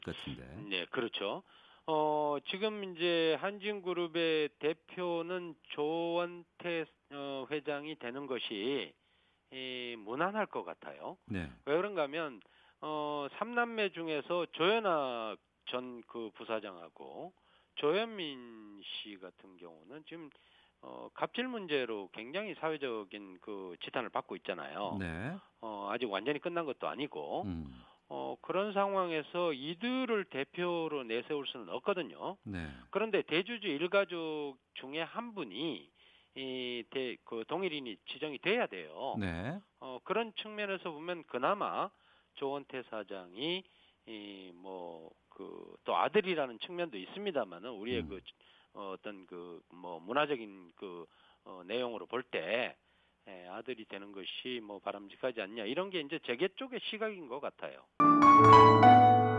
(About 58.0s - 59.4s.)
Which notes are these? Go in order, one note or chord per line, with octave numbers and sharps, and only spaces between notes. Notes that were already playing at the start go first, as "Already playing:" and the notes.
Already playing: E3 D4 D6
C#6
A2
C#6
B5
B3 F#5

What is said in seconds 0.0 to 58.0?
같은데. 네, 그렇죠. 어, 지금 이제 한진그룹의 대표는 조원태 어, 회장이 되는 것이 이, 무난할 것 같아요. 네. 왜 그런가 하면 어, 삼남매 중에서 조현아 전 그 부사장하고 조현민 씨 같은 경우는 지금 어, 갑질 문제로 굉장히 사회적인 그 지탄을 받고 있잖아요. 네. 어, 아직 완전히 끝난 것도 아니고. 음. 어, 그런 상황에서 이들을 대표로 내세울 수는 없거든요. 네. 그런데 대주주 일가족 중에 한 분이 이, 대, 그 동일인이 지정이 돼야 돼요. 네. 어, 그런 측면에서 보면 그나마 조원태 사장이 이, 뭐, 그, 또 아들이라는 측면도 있습니다만은 우리의 음. 그, 어, 어떤 그, 뭐, 문화적인 그, 어, 내용으로 볼때 예, 아들이 되는 것이 뭐 바람직하지 않냐 이런 게 이제 재계 쪽의 시각인 것 같아요.